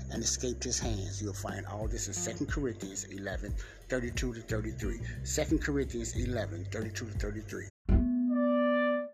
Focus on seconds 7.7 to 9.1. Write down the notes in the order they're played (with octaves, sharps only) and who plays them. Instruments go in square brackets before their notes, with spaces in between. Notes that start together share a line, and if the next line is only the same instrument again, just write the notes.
[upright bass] A3 B3
[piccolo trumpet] D5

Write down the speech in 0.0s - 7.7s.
and escaped his hands. You'll find all this in 2 Corinthians 11, 32 to 33. 2 Corinthians 11, 32 to 33.